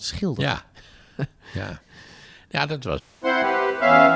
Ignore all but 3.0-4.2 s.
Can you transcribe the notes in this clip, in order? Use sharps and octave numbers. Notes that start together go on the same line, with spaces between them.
C4 E4 C5 F#5 C6
G4 B4
E2 B3 C#4 E5 F5